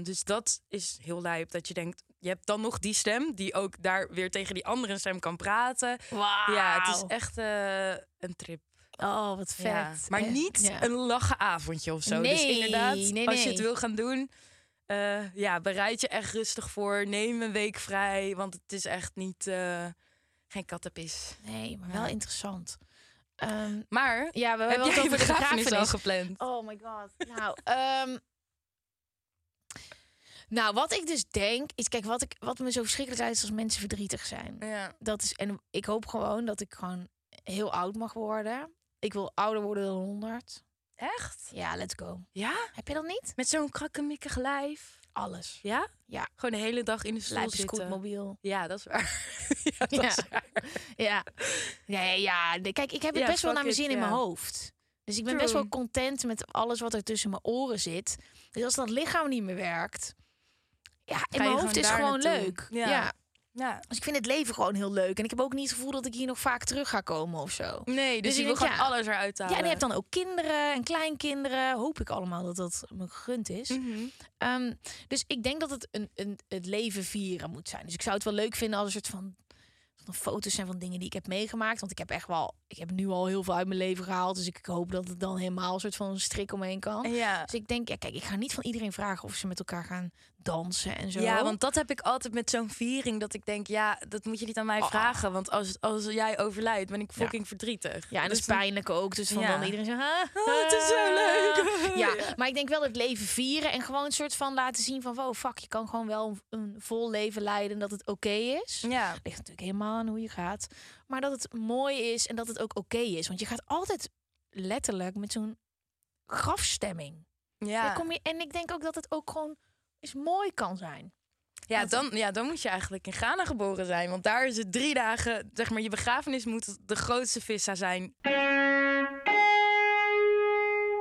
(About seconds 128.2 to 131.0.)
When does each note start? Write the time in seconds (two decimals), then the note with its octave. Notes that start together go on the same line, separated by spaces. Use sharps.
128.26 C#4
129.28 G#4